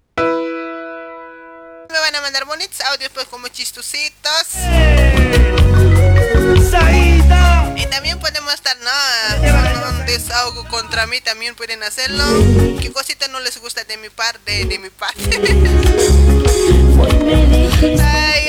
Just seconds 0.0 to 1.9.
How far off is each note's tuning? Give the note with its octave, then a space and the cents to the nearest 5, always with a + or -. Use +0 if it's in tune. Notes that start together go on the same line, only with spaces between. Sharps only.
E4 +0 B4 +0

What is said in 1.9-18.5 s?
me van a mandar bonitos audios, pues como chistucitos. Y también podemos estar, no, desahogo contra mí, también pueden hacerlo. ¿Qué cosita no les gusta de mi parte? De mi parte. ay,